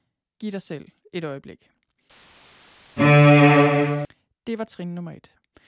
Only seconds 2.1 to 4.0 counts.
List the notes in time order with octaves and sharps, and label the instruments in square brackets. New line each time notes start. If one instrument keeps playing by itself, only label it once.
[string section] D3